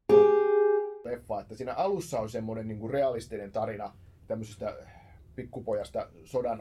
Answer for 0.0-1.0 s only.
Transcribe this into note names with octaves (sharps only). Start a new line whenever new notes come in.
G4 G#4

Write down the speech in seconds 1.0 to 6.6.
leffa, että siinä alussa on semmoinen niin kuin realistinen tarina tämmöisestä pikkupojasta sodan